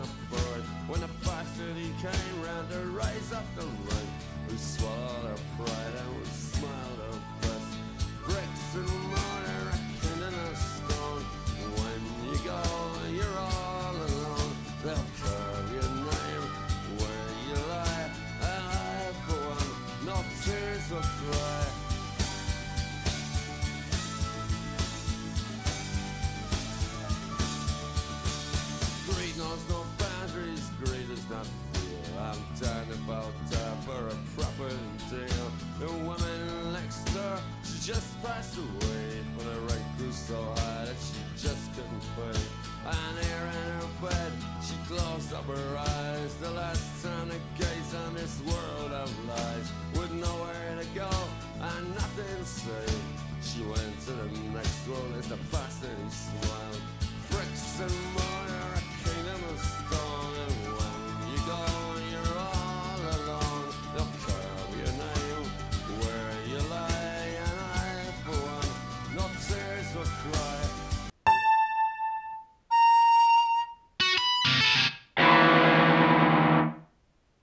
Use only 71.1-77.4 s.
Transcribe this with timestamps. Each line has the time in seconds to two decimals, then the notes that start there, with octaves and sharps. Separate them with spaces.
71.27 A5
72.71 A#5
74.01 F#4
74.18 B5
74.45 C3 A#3
74.61 A4 B4
74.75 C3 A#3
75.18 D#2 E3